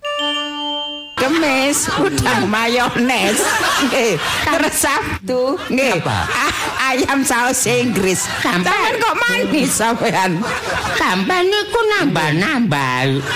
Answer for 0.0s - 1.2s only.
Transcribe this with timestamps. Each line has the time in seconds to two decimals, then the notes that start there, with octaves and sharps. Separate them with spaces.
0.04 D5 F7
0.19 D4 G7
0.34 D4 F7